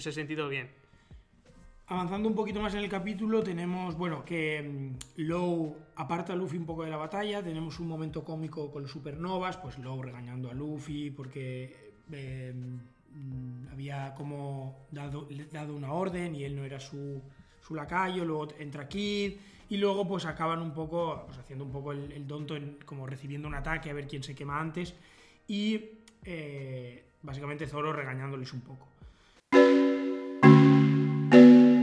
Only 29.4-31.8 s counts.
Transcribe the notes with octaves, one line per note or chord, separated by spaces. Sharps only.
C#4 F#4 B4 D5
D3 A3 C#4 F#4
B3 F#4 B4 D5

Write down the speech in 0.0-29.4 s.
ese sentido, bien. Avanzando un poquito más en el capítulo, tenemos, bueno, que mm, Low aparta a Luffy un poco de la batalla, tenemos un momento cómico con los supernovas, pues Low regañando a Luffy porque eh, mm, había como dado, dado una orden y él no era su, su lacayo, luego entra Kid y luego pues acaban un poco, pues haciendo un poco el, el tonto, en- como recibiendo un ataque a ver quién se quema antes. Y eh, básicamente Zoro regañándoles un poco.